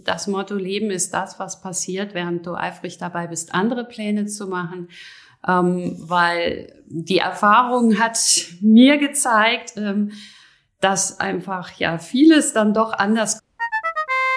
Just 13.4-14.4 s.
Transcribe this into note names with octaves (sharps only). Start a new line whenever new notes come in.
A#5
A5
E5
D#5
C5